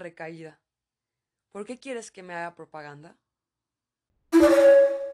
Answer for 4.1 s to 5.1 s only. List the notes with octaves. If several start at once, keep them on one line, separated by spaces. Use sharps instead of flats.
E4
D5
C#5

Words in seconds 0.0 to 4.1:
recaída. ¿Por qué quieres que me haga propaganda?